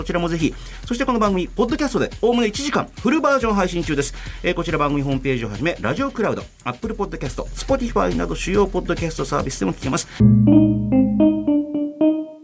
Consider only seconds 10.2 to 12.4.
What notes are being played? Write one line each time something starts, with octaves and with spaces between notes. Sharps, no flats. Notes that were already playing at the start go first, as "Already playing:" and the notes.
Already playing: C2 A#2 G#3
D4
D#4
C4
D#4
D4
D4
D#4